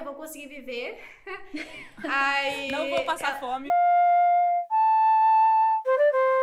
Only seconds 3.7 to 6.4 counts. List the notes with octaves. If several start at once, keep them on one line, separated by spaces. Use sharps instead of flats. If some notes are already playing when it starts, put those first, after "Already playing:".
Already playing: F5
A5
C5
D5
C5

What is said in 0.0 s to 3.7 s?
vou conseguir viver. aí, não vou passar ela, fome.